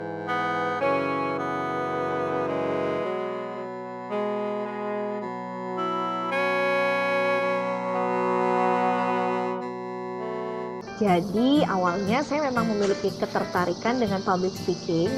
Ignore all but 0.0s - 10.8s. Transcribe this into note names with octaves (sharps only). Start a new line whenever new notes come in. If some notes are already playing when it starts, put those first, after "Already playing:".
Already playing: G#2 E3
B3
F#2 C#3 E3 C#4
B3
G#3
B2 F#3
F#3
G#3
G#3
B2 F#3
E4
C#4
B2 F#3
B3
B2 F#3
A3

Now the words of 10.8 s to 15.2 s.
Jadi awalnya saya memang memiliki ketertarikan dengan public speaking